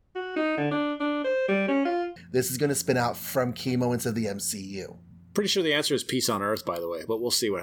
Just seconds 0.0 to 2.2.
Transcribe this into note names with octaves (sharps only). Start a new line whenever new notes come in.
F#4
D#4
D3
D4
D4
C5
G3
C#4
F4